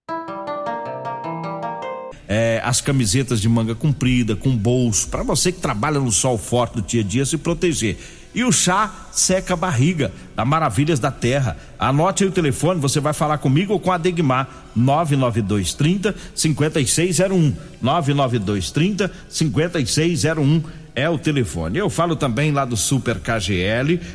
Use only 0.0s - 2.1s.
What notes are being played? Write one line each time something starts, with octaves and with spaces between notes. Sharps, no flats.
E4
G3
D4
A#3
C3
A#3
E3
G3
A#3
C5